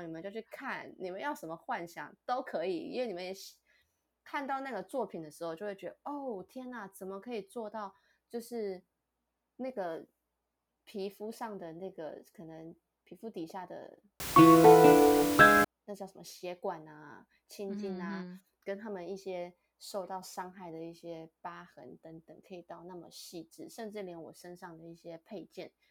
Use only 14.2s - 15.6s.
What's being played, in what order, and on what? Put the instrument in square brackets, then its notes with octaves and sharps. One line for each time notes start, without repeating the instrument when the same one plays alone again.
[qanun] E3 F4 [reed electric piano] C#6
[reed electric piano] A4 F#5 [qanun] B4
[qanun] D4
[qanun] G#3 E5 F5 [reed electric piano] E6 G6 G#6